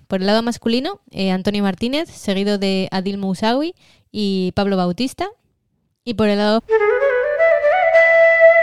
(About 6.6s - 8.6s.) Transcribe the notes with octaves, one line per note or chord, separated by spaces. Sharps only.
A4
G#4
B4
C#5
B4
D5
E5
D5
D5
F#5
E5
E5